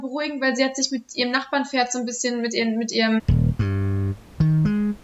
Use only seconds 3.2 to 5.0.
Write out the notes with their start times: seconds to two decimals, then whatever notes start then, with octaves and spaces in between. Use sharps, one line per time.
3.28 D#1
3.59 G2
4.40 D#3
4.65 G#3